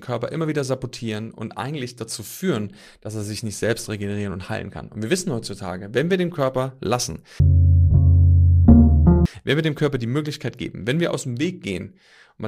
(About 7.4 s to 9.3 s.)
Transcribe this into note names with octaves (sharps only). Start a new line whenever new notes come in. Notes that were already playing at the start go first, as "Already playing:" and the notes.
Already playing: F2 C#3
F2 C#3
D#2 C#3 A#3
F3